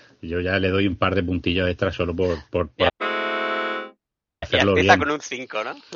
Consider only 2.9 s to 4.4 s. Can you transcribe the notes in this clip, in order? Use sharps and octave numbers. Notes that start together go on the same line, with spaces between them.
G#3 A3 C4 E4 F#4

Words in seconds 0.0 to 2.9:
yo ya le doy un par de puntillos extras solo por, por, por Ya, ya